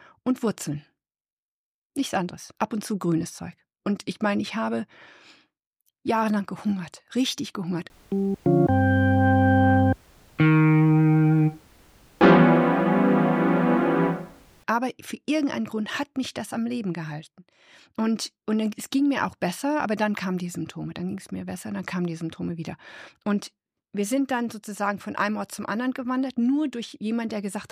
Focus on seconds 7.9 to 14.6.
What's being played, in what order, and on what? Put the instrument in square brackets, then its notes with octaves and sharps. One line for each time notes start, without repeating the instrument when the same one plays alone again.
[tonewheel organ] G3
D3 F3 C#4 F4
G2 C4 G5
[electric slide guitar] D#3
[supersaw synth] E3 F3 G3 B3 C#4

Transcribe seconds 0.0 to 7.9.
und Wurzeln. Nichts anderes. Ab und zu grünes Zeug. Und ich meine, ich habe jahrelang gehungert, richtig gehungert.